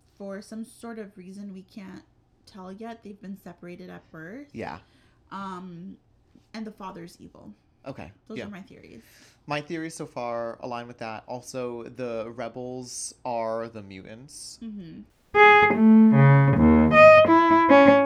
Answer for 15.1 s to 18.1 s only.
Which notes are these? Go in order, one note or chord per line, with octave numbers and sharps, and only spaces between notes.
G#4
A3
C#3
D#2
D#5
E4
C#4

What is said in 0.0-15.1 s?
for some sort of reason we can't tell yet, they've been separated at birth. yeah Um, and the father's evil. okay Those yeah are my theories. my theories so far align with that also the rebels are the mutants Mm-hmm.